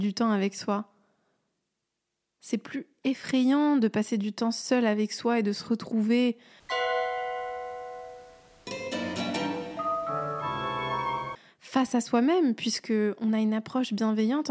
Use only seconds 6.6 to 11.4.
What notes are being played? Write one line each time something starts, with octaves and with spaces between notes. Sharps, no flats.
B4 E5 F#5 C6 B6
B4 C5
F#2 D#4 E4 D5 D#5
F#3 G3 C#4 E4 E5 G5
G2 E3 G3 D#4 G5 A5
E5 D#6
D3 C#4 E6
C#2 C3 E4 A5 C#6
D#4